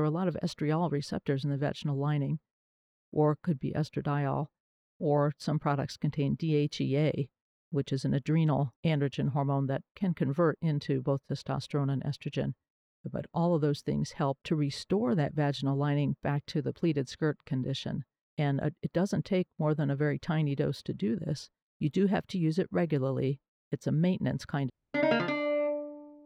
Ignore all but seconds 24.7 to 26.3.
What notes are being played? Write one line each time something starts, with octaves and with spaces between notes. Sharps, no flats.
D4
D#4
A#3
F3
D4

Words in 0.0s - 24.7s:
are a lot of estriol receptors in the vaginal lining, or could be estradiol or some products contain DHEA, which is an adrenal androgen hormone that can convert into both testosterone and estrogen. But all of those things help to restore that vaginal lining back to the pleated skirt condition. And uh, it doesn't take more than a very tiny dose to do this. You do have to use it regularly. It's a maintenance kind